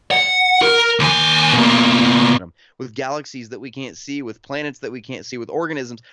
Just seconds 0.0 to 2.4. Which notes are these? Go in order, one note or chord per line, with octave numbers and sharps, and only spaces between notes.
F#5
A#4
D#2 G#5
B2 A#3